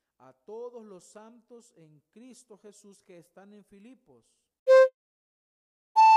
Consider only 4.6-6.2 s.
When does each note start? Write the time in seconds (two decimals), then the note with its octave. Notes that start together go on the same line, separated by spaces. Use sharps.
4.68 C5
5.96 A5